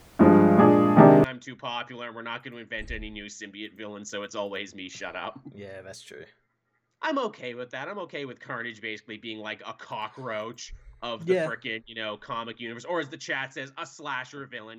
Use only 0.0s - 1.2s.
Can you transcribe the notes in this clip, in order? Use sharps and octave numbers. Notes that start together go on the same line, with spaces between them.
G2 F3 G#3
A#2 G#3 D4 G#4
C3 D#3 G#3 D4 G4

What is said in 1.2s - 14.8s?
I'm too popular, and we're not going to invent any new symbiote villains. So it's always me. Shut up. Yeah, that's true. I'm okay with that. I'm okay with Carnage basically being like a cockroach of the Yeah. frickin' you know comic universe, or as the chat says, a slasher villain.